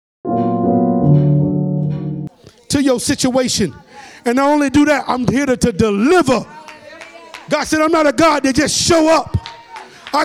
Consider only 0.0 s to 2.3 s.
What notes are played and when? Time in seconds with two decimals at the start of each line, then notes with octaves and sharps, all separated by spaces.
0.25 A#2 F#3 B3 F4
0.63 A#2 F#3 B3 F4
1.01 D2 D3 F#3
1.40 D2 D3 F#3
1.78 D#2 D3 F#3